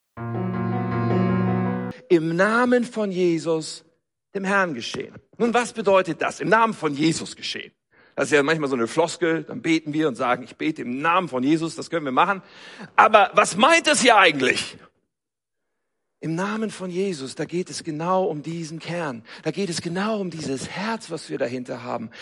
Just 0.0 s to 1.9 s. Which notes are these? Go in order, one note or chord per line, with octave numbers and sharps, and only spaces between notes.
A#2
F#3
A#2
B3
A#2
F#3
A#2
B3
B4